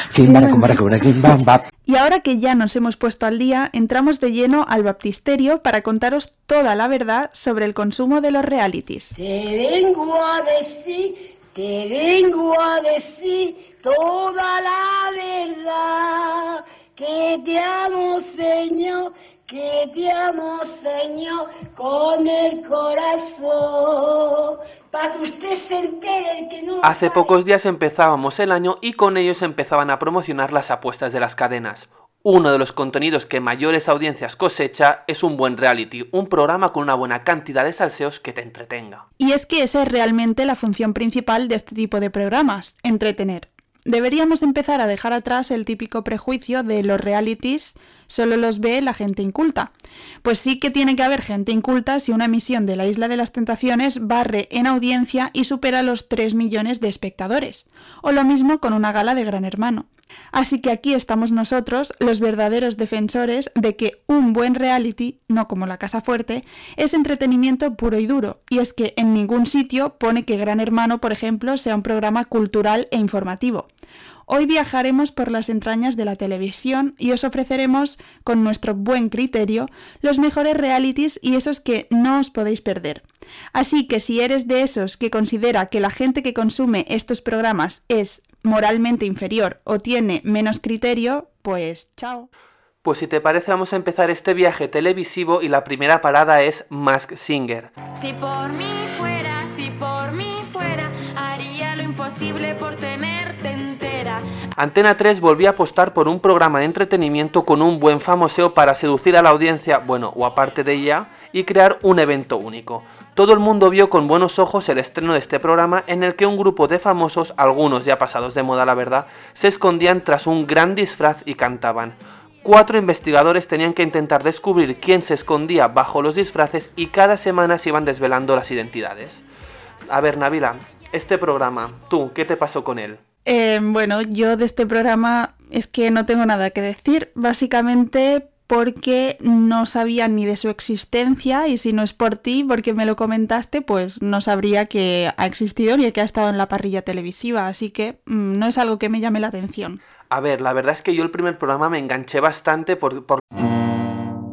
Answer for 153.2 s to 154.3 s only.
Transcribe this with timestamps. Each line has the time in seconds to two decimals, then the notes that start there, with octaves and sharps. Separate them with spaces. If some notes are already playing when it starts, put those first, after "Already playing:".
153.33 G2 A#2